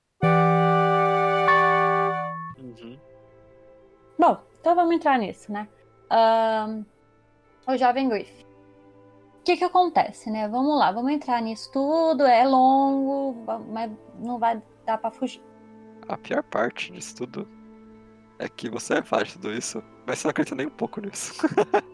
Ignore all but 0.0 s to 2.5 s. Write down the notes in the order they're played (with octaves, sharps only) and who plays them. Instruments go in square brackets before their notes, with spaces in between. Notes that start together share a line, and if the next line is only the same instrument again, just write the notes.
[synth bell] E3 [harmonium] G4 [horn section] D5 F#5
[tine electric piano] C#6 A6